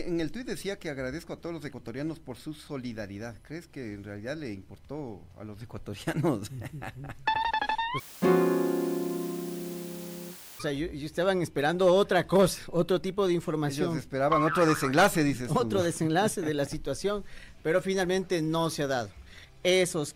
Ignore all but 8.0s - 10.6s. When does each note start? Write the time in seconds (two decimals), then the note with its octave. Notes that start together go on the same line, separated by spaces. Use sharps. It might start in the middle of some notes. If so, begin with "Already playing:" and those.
8.22 F3 G#3 B3 C#4 F4 F#4